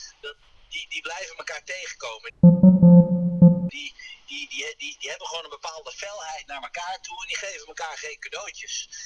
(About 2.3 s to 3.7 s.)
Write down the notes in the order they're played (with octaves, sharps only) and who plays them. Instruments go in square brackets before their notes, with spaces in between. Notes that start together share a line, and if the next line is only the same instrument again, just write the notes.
[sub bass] F3
F#3
F3
F3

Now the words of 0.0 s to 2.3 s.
dat, die, die blijven elkaar tegenkomen.